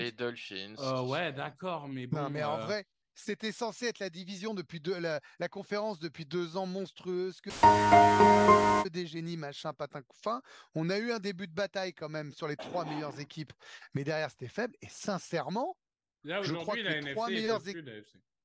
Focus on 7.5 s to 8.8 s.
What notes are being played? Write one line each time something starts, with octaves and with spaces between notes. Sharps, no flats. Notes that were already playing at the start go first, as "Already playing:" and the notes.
G#2 A#5
G#2 F5
G#3 A#5
G#3 C6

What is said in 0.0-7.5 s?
les Dolphins. Euh, ouais, d'accord, mais bon. Non, mais en euh, vrai, c'était censé être la division depuis deux, la, la conférence depuis deux ans monstrueuse, que